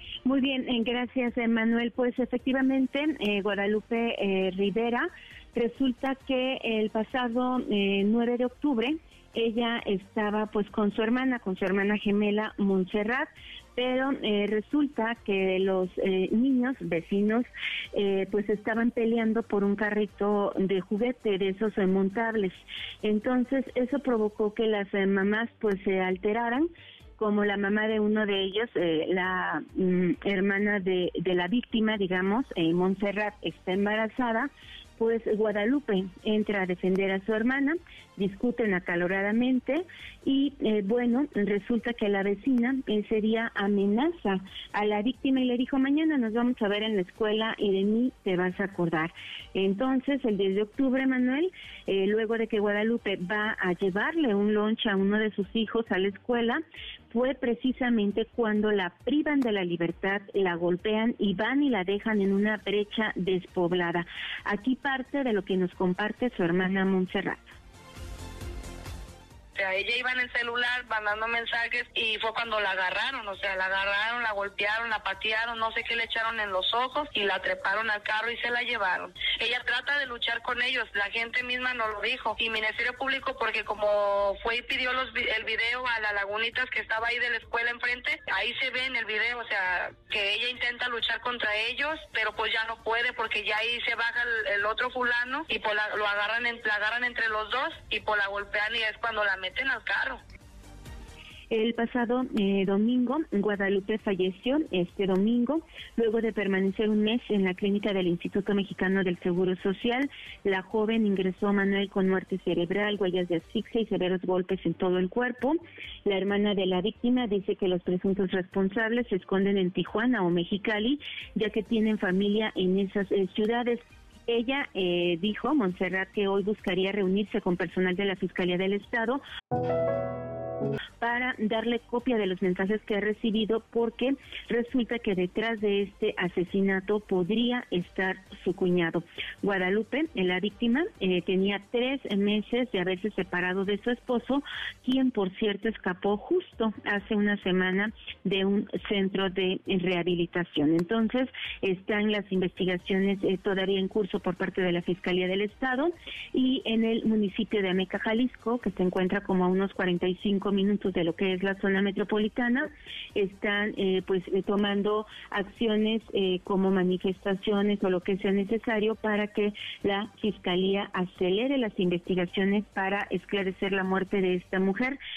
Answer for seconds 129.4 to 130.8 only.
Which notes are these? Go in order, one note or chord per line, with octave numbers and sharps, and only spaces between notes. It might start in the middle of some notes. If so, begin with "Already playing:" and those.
E2 B2 B3 F#5
E5
C#5
C#3 A3 C#4